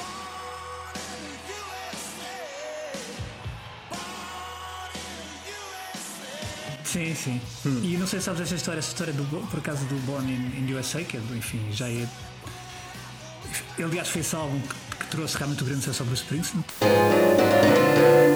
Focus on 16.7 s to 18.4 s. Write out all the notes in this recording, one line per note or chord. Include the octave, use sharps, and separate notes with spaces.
G#2 F3 B3 F4 G#4
G#2 F#3 D4
G#2 F#3 D4 F#4
F4
D#4
D3 F3 B3 D4
F4
D3 F3 B3 D4